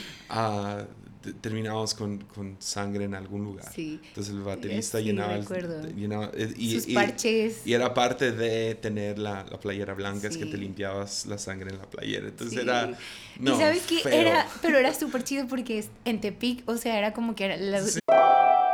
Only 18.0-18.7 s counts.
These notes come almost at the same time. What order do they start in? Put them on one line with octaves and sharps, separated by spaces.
E5 G5 F#5 D6